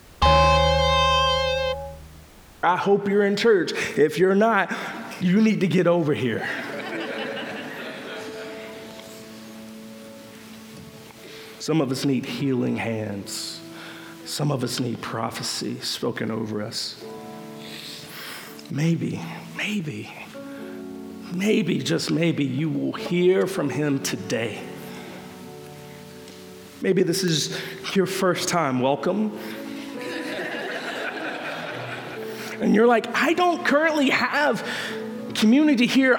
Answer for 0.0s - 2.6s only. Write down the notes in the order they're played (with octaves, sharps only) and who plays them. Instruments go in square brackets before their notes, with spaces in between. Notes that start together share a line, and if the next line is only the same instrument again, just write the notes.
[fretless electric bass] D2 D#3 [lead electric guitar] C5 [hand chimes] C#5 G#5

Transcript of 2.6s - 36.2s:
I hope you're in church. If you're not, you need to get over here. Some of us need healing hands. Some of us need prophecy spoken over us. Maybe, maybe, maybe, just maybe, you will hear from him today. Maybe this is your first time. Welcome. and you're like, I don't currently have community here.